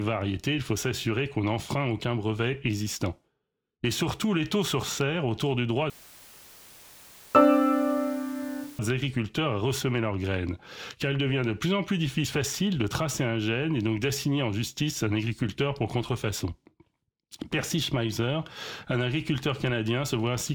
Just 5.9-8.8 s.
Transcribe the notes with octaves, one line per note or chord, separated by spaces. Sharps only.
C4 D4 D5 D6 E6